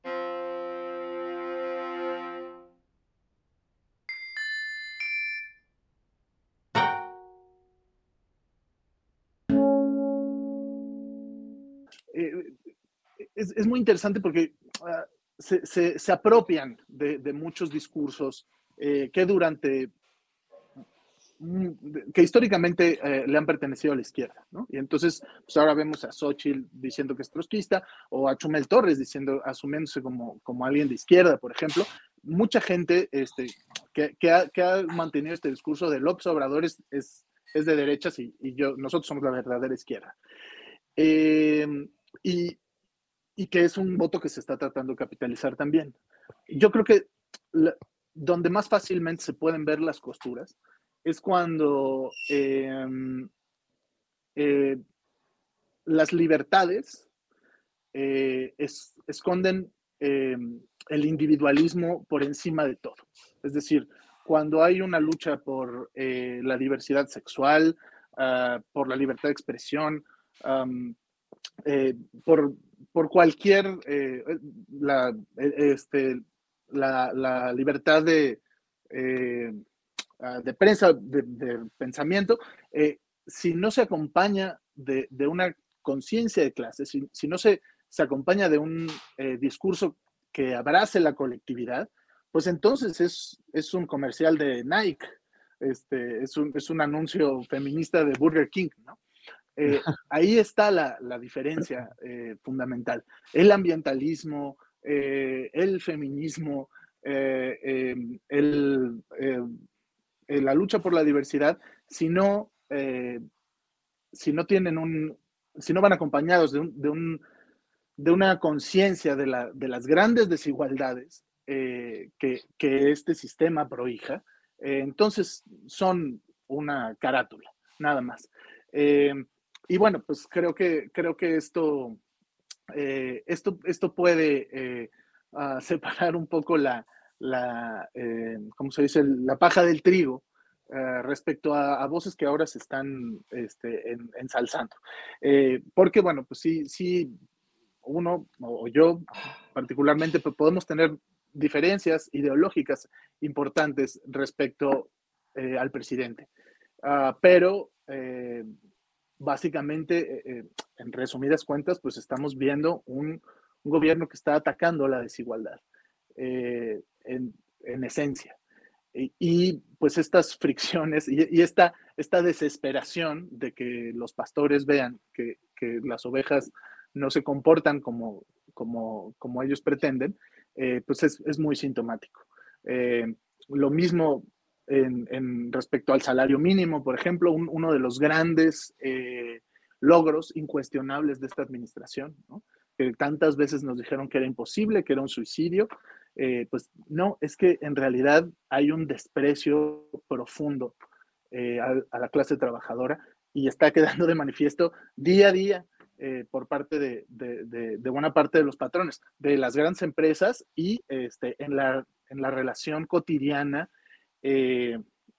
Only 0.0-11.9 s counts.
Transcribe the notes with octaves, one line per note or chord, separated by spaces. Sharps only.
F3 C4
C7
A6
D7
F#4 A#4 F#5 G5
A3 C#4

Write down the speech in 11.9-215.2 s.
eh, es, es muy interesante porque ah, se, se- se apropian de, de muchos discursos eh, que durante que históricamente eh, le han pertenecido a la izquierda, ¿no? Y entonces, pues ahora vemos a Xochitl diciendo que es trotskista, o a Chumel Torres diciendo, asumiéndose como, como alguien de izquierda, por ejemplo. Mucha gente este, que, que ha, mantenido este discurso de López Obrador es, es, de derechas y, yo, nosotros somos la verdadera izquierda. Eh, y, y que es un voto que se está tratando de capitalizar también. Yo creo que donde más fácilmente se pueden ver las costuras es cuando eh, eh, las libertades eh, es- esconden eh, el individualismo por encima de todo. Es decir, cuando hay una lucha por eh, la diversidad sexual, ah, por la libertad de expresión, por, por, cualquier, la, este, la, libertad de, ah, de prensa, de, pensamiento, si no se acompaña de, una conciencia de clase, si, si, no se, se acompaña de un discurso que abrace la colectividad, pues entonces es, es un comercial de Nike, este, es, un, es un anuncio feminista de Burger King, ¿no? Eh, ahí está la, la diferencia eh, fundamental. El ambientalismo, eh, el feminismo, em, el, la lucha por la diversidad, si no, si no tienen un, si no van acompañados de, un, de, un, de una conciencia de, la, de las grandes desigualdades, eh, que, este sistema prohija, eh, entonces son una carátula, nada más. Eh, y bueno, pues creo que, creo que esto, esto, esto puede ah, separar un poco la, la ¿cómo se dice?, la paja del trigo. respecto a, voces que ahora se están este, ensalzando. porque, bueno, pues sí, sí, uno o yo particularmente, pues podemos tener diferencias ideológicas importantes respecto eh, al presidente. Ah, pero eh, básicamente, eh, en resumidas cuentas, pues estamos viendo un, gobierno que está atacando la desigualdad en, esencia. Y, pues estas fricciones y, esta, esta desesperación de que los pastores vean que, que las ovejas no se comportan como, como, como ellos pretenden, eh, pues es, muy sintomático. Eh, lo mismo en, respecto al salario mínimo, por ejemplo, uno de los grandes eh, logros incuestionables de esta administración, que tantas veces nos dijeron que era imposible, que era un suicidio, pues no, es que en realidad hay un desprecio profundo a, la clase trabajadora y está quedando de manifiesto día a día eh, por parte de, buena parte de los patrones, de las grandes empresas y este, en, la, en la relación cotidiana eh,